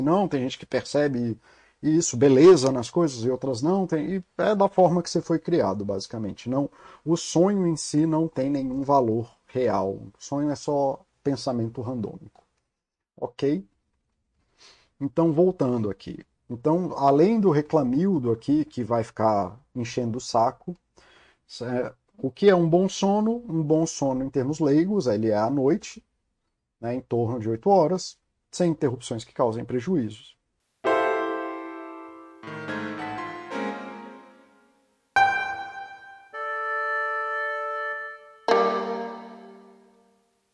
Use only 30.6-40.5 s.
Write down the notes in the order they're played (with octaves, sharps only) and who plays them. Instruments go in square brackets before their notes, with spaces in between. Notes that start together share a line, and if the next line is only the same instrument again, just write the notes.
[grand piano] E4 G4 A4 C5 E5 F5
[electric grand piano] A2 D#3
G#2 A3 D#4 C5 F6 G#6
A1 F#5 A5 B6
F4 C6
G#3 A#3 C4 C#4 A#4 C5
[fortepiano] G5
[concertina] A4 D5
[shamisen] G3 A#3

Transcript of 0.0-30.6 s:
não, tem gente que percebe isso, beleza nas coisas e outras não, tem, e é da forma que você foi criado, basicamente. Não, o sonho em si não tem nenhum valor real. O sonho é só pensamento randômico. Ok? Então, voltando aqui. Então, além do reclamildo aqui, que vai ficar enchendo o saco, é, o que é um bom sono? Um bom sono, em termos leigos, ele é à noite, né, em torno de 8 horas, sem interrupções que causem prejuízos